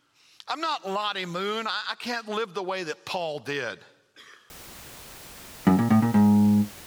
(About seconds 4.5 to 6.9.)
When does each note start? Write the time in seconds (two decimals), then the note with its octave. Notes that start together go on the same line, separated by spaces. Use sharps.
5.67 F#2
5.79 A#2
5.90 A2
6.02 A#2
6.14 G#2